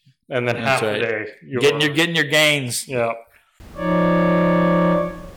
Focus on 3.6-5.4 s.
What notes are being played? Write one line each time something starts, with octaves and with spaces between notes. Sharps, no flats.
F3 D#4 C#5 D5